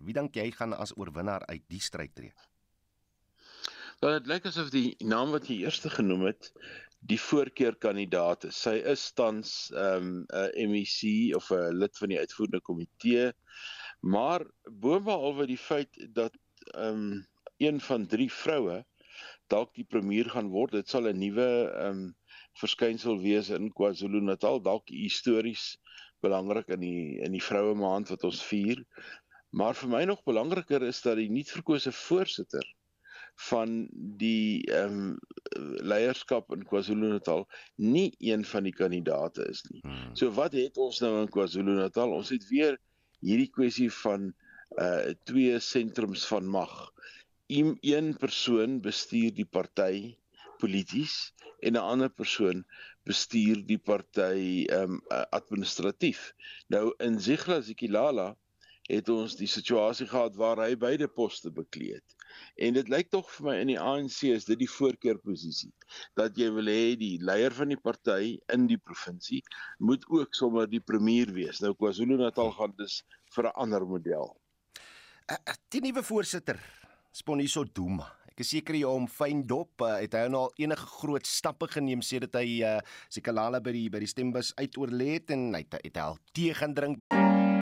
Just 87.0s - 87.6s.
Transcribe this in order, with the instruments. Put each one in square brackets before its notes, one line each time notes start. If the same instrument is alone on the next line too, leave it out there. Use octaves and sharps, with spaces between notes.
[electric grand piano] G3 A#3 C#4 A#5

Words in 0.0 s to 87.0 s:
Wie dink jy gaan as oorwinnaar uit die stryd tree? Wel dit lyk asof die naam wat jy eers genoem het, die voorkeurkandidaat is. Sy is tans ehm, 'n um, MEC of 'n lid van die uitvoerende komitee. Maar boonbehalwe die feit dat ehm um, een van drie vroue dalk die premier gaan word, dit sal 'n nuwe ehm um, verskynsel wees in KwaZulu-Natal, dalk histories belangrik in die in die vroue maand wat ons vier. Maar vir my nog belangriker is dat die nuut verkose voorsitter van die ehm um, leierskap in KwaZulu-Natal nie een van die kandidate is nie. Hmm. So wat het ons nou in KwaZulu-Natal? Ons het weer hierdie kwessie van uh twee sentrums van mag. Een persoon bestuur die party polities en 'n ander persoon bestuur die party ehm um, administratief. Nou in Zigla Zikilala het ons die situasie gehad waar hy beide poste bekleed het. En dit lyk tog vir my in die ANC is dit die voorkeurposisie dat jy wil hê die leier van die party in die provinsie moet ook sommer die premier wees. Nou KwaZulu-Natal gaan dus vir 'n ander model. Die nuwe voorsitter, Sponiso Duma. Ek is seker jy hom fyn dop. Uh, het hy nou al enige groot stappe geneem sedert hy uh, Sikalala by die by die stembus uitoorlê het en hy het, al tee gaan drink